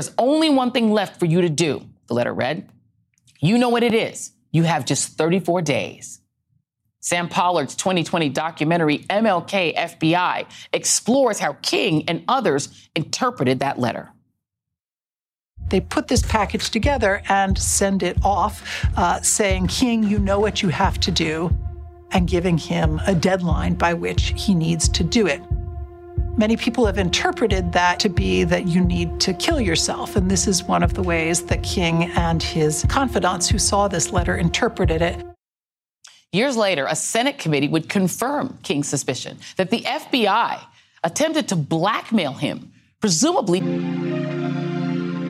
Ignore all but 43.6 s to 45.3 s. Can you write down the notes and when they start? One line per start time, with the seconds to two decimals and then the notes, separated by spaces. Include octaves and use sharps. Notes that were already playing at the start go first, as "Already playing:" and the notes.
Already playing: D3 F3 C4 F4
44.03 D#5
44.32 F5